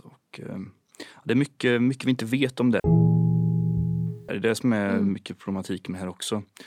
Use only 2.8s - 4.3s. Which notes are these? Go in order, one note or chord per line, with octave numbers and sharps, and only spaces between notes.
D#2 A#2 E3 G#4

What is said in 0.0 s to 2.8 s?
Och, eh, det är mycket, mycket vi inte vet om det.